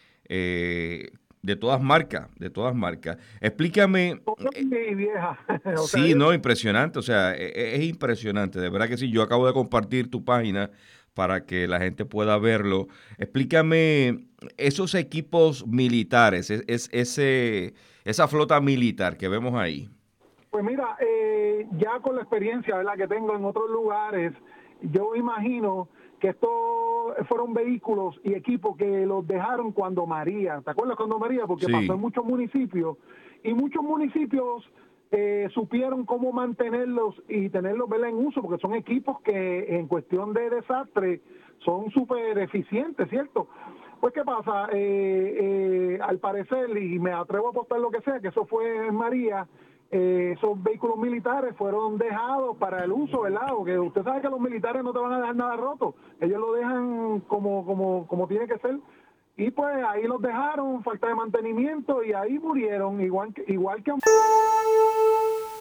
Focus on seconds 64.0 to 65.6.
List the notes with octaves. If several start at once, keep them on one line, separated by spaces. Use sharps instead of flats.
A4 A5